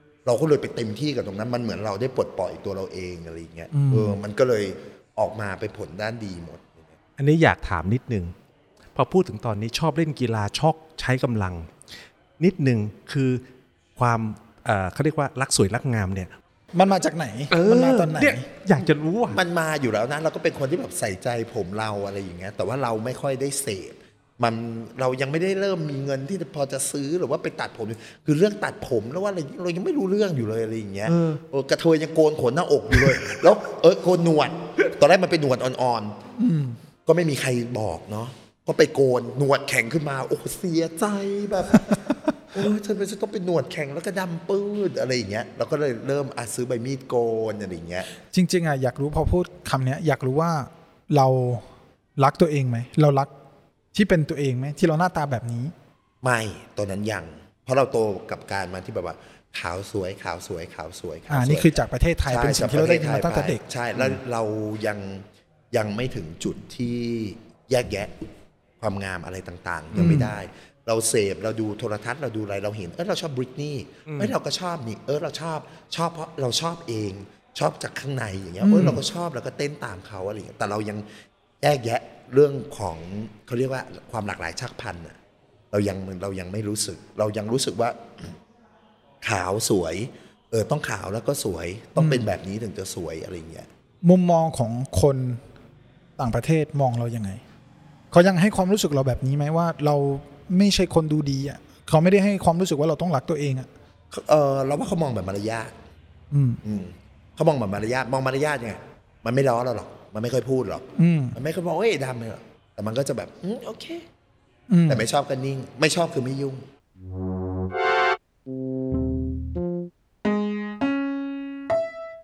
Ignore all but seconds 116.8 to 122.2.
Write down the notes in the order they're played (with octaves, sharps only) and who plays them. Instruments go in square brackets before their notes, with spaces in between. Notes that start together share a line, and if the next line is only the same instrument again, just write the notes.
[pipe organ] F#2
F#4 G4 A4 C5 F5 F#5
[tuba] C3
[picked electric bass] D#1 C4
[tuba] F3
[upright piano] G#3
C#4
E5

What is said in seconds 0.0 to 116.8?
เราก็เลยไปเต็มที่กับตรงนั้น มันเหมือนเราได้ปลดปล่อยตัวเราเองอะไรอย่างเงี้ยเออมันก็เลยออกมาไปผลด้านดีหมดอันนี้อยากถามนิดนึงพอพูดถึงตอนนี้ชอบเล่นกีฬาชอบใช้กำลังนิดนึงคือความเอ่อเขาเรียกว่ารักสวยรักงามเนี่ยมันมาจากไหนมันมาตอนไหนเยอยากจะรู้อะ มันมาอยู่แล้วนะ เราก็เป็นคนที่แบบใส่ใจผมเราอะไรอย่างเงี้ย แต่ว่าเราไม่ค่อยได้เสพมันเรายังไม่ได้เริ่มมีเงินที่พอจะซื้อหรือว่าไปตัดผมคือเรื่องตัดผมแล้วว่าอะไรเรายังไม่รู้เรื่องอยู่เลยอะไรอย่างเงี้ยเออกระเทยยังโกนขนหน้าอกอยู่เลย แล้วเออโกนหนวดตอนแรกมันเป็นหนวดอ่อนๆก็ไม่มีใครบอกเนาะก็ไปโกนหนวดแข็งขึ้นมาโอ้เสียใจแบบเออฉันเป็นจะต้องเป็นหนวดแข็งแล้วก็ดำปื้ดอะไรอย่างเงี้ยเราก็เลยเริ่มอะซื้อใบมีดโกนอะไรอย่างเงี้ยจริง ๆอะอยากรู้พอพูดคำเนี้ย อยากรู้ว่าเรารักตัวเองไหมเรารักที่เป็นตัวเองไหมที่เราหน้าตาแบบนี้ไม่ตอนนั้นยังเพราะเราโตกับการมาที่แบบว่าขาวสวยขาวสวยขาวสวยขาวอ่าสวยนี่คือจากประเทศไทยใช่เป็นสิ่งที่เราได้ยินมาตั้งแต่เด็กใช่แล้วเรายังยังไม่ถึงจุดที่แยกแยะความงามอะไรต่างๆ ยังไม่ได้เราเสพเราดูโทรทัศน์เราดูอะไรเราเห็นเออเราชอบบริตนี่เออเราก็ชอบนี่เออเราชอบชอบเพราะเราชอบเองชอบจากข้างในอย่างเงี้ยเออเราก็ชอบเราก็เต้นตามเขาอะไรอย่างเงี้ยแต่เรายังแยกแยะเรื่องของเขาเรียกว่าความหลากหลายชักพันธุ์อะเรายังเรายังไม่รู้สึก เรายังรู้สึกว่าขาวสวยเออต้องขาวแล้วก็สวยต้องเป็นแบบนี้ถึงจะสวยอะไรอย่างเงี้ยมุมมองของคนต่างประเทศมองเรายังไงเขายังให้ความรู้สึกเราแบบนี้ไหมว่า เราไม่ใช่คนดูดีอะเขาไม่ได้ให้ความรู้สึกว่าเราต้องรักตัวเองอะเออเราว่าเขามองแบบมารยาทอืมอืมเขามองแบบมารยาทมองมารยาทยังไงมันไม่ล้อเราหรอก มันไม่ค่อยพูดหรอกอืมมันไม่ค่อยบอกเอ้ยดำเลยหรอกแต่มันก็จะแบบอืมโอเคอืมแต่ไม่ชอบก็นิ่ง ไม่ชอบคือไม่ยุ่ง